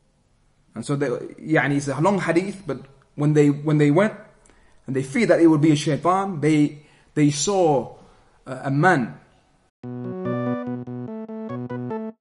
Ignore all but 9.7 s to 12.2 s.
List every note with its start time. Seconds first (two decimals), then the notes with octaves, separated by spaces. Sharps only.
9.83 B2
10.04 F#3
10.25 B2 D5
10.46 B3
10.67 B2
10.87 B2
11.08 A3
11.29 A3
11.49 B2 C#5
11.70 B2 B4
11.90 A3 A4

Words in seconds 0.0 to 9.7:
and so they, يعني it's a long hadith, but when they, when they went, and they feared that it would be a shaitan, they, they saw a, a man,